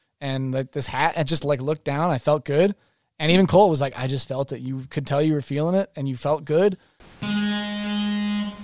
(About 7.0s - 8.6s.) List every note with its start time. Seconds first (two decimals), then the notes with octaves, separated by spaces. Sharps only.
7.23 G#3 D#5